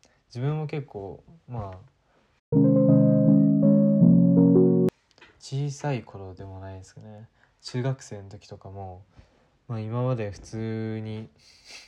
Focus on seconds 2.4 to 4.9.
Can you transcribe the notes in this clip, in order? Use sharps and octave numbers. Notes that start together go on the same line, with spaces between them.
C3 D#3 G#3 C#4 A#4
C5
C5
C3 D#3 G#3 C#4 D#5
D#3 G#3 C#4
D#3 G#3 C#4 C#5
C3 F3 A#3 C#4
C3 F3 A#3 C#4 A#4
F#4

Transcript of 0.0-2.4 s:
自分も結構まあ